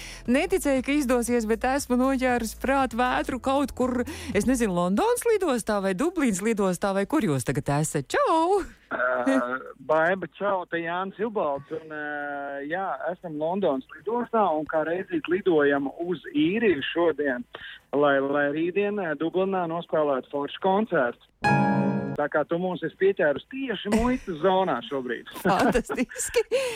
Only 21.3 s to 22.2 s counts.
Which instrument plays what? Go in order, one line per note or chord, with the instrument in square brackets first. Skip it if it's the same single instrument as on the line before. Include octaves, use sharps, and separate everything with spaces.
[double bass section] C#3 [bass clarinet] G3 [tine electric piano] G#3 E4 A#4 [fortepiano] G#5